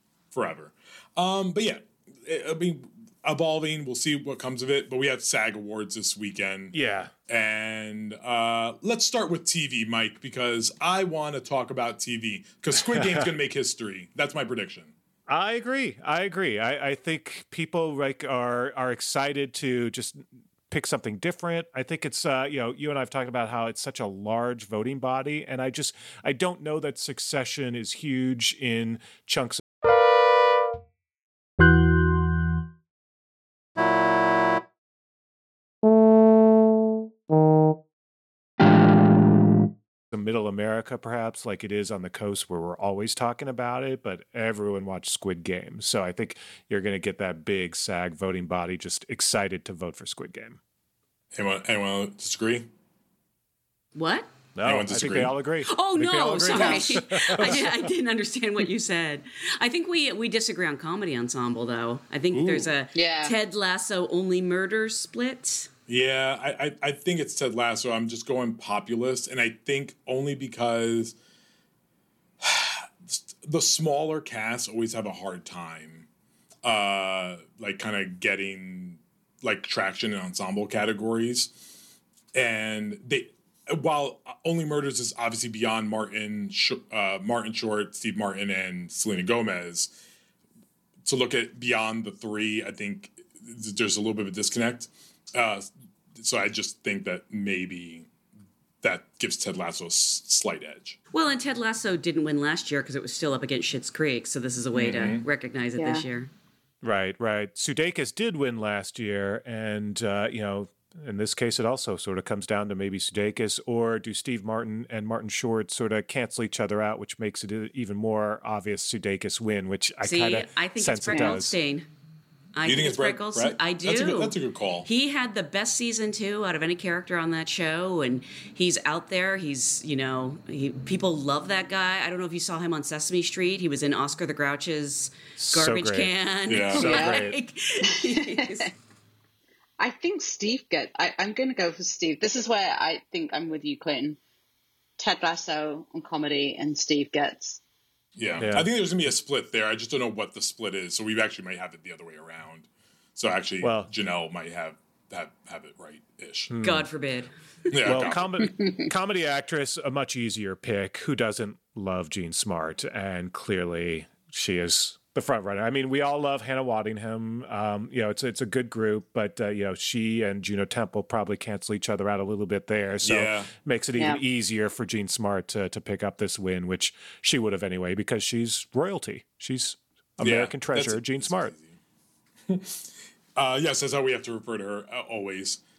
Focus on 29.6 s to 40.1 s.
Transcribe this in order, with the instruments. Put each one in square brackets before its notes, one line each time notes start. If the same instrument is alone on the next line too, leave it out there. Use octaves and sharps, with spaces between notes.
[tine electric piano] A#4 F5 [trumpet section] B4 D5
[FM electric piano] E2 E3 F#4 C6 F#6 G6
[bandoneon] A#2 F#3 E4
[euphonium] A3
D#3
[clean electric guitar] A2 E3 G#3 D4 F4 G4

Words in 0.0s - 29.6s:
forever. Um, but yeah, I I mean, evolving. We'll see what comes of it. But we have SAG Awards this weekend. yeah. And uh, let's start with TV, Mike, because I want to talk about TV because Squid Game's going to make history. That's my prediction. I agree. I agree. I, I think people like are are excited to just pick something different. I think it's uh, you know you and I've talked about how it's such a large voting body, and I just I don't know that Succession is huge in chunks